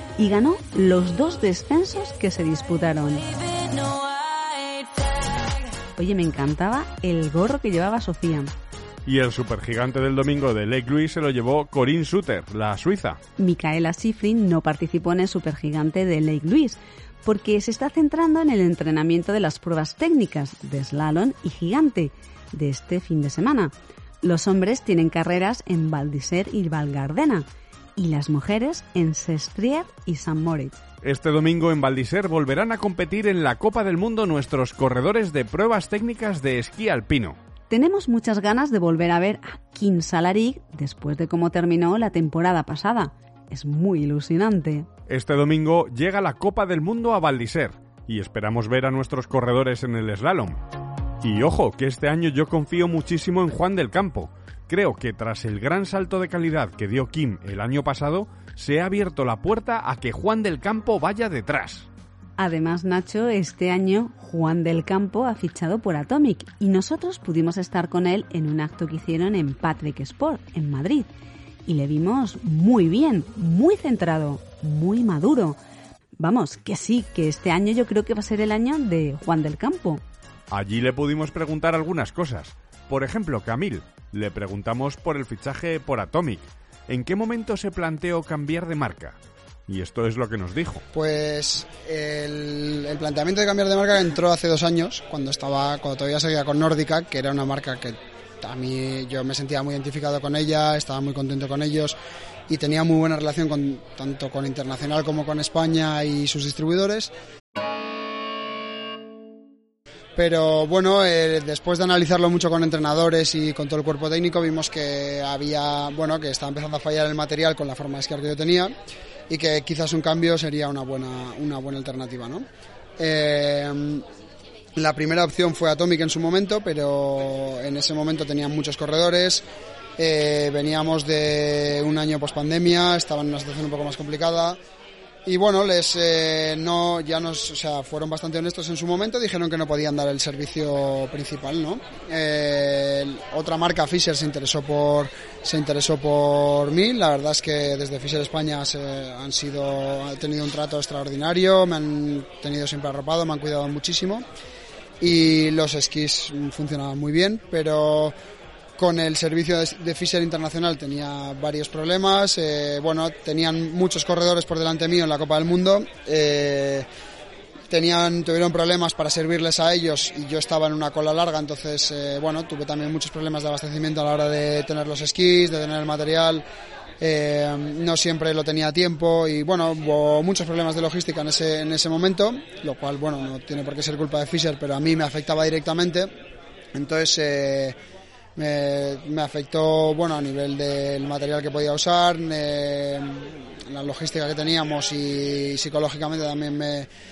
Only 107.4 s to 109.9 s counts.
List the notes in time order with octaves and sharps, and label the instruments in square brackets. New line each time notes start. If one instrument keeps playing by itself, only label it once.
[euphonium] A3 [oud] C#4 D#4 B4 [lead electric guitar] C#5 D#5 [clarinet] C#6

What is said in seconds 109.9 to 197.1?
Pero bueno, eh, después de analizarlo mucho con entrenadores y con todo el cuerpo técnico, vimos que había, bueno, que estaba empezando a fallar el material con la forma de esquiar que yo tenía y que quizás un cambio sería una buena, una buena alternativa, ¿no? Eh, la primera opción fue Atomic en su momento, pero en ese momento tenían muchos corredores. Eh, veníamos de un año post pandemia, estaban en una situación un poco más complicada y bueno, les eh, no ya nos, o sea, fueron bastante honestos en su momento, dijeron que no podían dar el servicio principal, ¿no? Eh, otra marca Fisher se interesó por se interesó por mí, la verdad es que desde Fisher España se, han sido han tenido un trato extraordinario, me han tenido siempre arropado, me han cuidado muchísimo y los esquís funcionaban muy bien, pero con el servicio de Fisher Internacional tenía varios problemas. Eh, bueno, tenían muchos corredores por delante mío en la Copa del Mundo. Eh, tenían, tuvieron problemas para servirles a ellos y yo estaba en una cola larga, entonces, eh, bueno, tuve también muchos problemas de abastecimiento a la hora de tener los esquís, de tener el material. no siempre lo tenía a tiempo y bueno, hubo muchos problemas de logística en ese, en ese momento, lo cual, bueno, no tiene por qué ser culpa de Fisher, pero a mí me afectaba directamente. Entonces, me, afectó bueno a nivel del material que podía usar, la logística que teníamos y psicológicamente también me